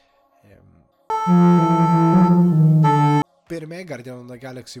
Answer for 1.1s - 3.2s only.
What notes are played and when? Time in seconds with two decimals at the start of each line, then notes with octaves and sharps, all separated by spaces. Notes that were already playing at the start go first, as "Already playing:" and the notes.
Already playing: A4
1.26 F3
1.58 E3
1.89 E3
2.13 F#3
2.21 F3
2.52 D#3
2.84 D3 A4